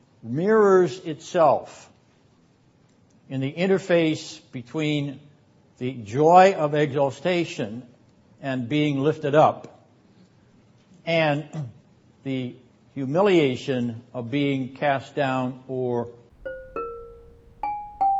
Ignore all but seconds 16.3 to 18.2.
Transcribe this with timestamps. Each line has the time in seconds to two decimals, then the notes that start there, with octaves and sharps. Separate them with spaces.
16.46 C5
16.76 A#4
17.63 G#5
18.01 G5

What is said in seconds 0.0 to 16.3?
mirrors itself in the interface between the joy of exaltation and being lifted up and the humiliation of being cast down or